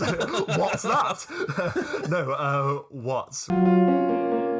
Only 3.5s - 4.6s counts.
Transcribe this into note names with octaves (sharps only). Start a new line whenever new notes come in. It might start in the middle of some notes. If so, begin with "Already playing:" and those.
Already playing: F#3 F4
F4
C#4
A#3
A#3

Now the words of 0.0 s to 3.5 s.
say what's that? no, uh, what?